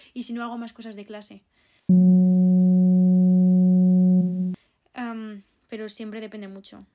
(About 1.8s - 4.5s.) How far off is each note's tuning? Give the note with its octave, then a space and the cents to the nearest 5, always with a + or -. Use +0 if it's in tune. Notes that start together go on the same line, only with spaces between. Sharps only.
F#3 -20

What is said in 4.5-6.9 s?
Pero siempre depende mucho.